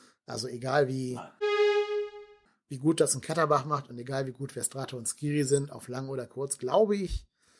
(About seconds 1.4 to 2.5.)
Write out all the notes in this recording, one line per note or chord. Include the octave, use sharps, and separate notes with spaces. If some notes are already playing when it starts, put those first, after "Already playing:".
Already playing: G#4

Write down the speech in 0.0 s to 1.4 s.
Also egal wie,